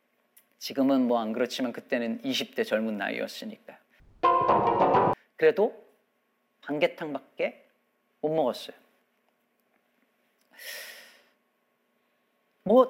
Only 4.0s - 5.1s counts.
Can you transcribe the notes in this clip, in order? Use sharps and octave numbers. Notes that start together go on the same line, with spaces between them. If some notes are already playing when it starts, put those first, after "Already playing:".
F4 B4 C5
A#2 E3 F#3 G#3 E4
A#4 F#5
F#2 F3 G4 D5 F#5 A5
G3 B3 C#4 G4 A4 B4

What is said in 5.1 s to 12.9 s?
그래도 반계탕밖에 못 먹었어요. 뭐